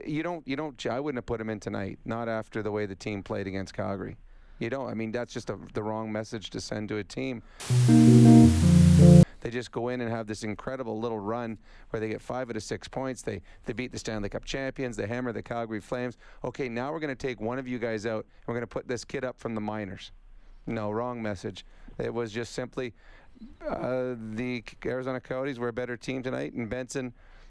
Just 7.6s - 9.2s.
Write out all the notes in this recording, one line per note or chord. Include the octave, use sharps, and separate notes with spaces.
B2
A#3 D#4
B2
A#3 D#4
F2
D3 F3
F2
D3 F3